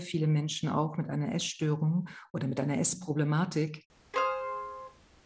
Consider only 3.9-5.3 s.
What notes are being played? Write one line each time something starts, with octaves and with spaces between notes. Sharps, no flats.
G#4 C5 F6